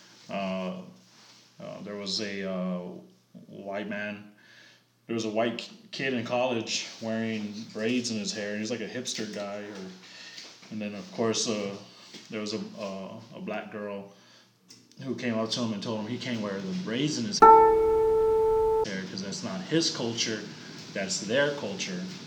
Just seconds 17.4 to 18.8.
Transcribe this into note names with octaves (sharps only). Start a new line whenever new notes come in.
A4